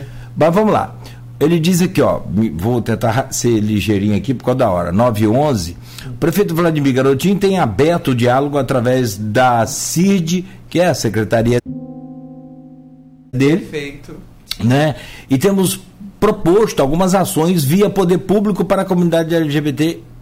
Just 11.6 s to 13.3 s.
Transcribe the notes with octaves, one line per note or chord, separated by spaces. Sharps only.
D#3 B3 C4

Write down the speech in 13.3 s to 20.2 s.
dele, Perfeito. né? E temos proposto algumas ações via poder público para a comunidade LGBT.